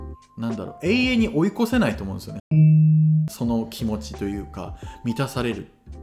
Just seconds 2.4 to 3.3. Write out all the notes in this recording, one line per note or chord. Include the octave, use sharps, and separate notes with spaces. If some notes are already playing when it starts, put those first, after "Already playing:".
D#3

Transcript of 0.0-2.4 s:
なんだろう永遠に追い越せないと思うんですよね。